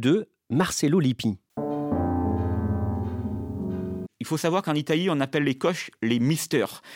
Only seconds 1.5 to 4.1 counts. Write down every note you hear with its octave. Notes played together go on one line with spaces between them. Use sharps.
D3
F2
G#2
A1
B2
C#2
F#2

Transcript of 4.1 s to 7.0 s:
Il faut savoir qu'en Italie, on appelle les coachs les misters.